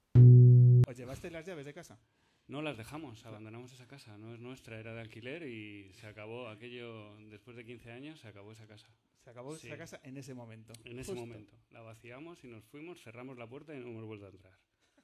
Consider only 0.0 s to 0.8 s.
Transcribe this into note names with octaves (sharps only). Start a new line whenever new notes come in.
B2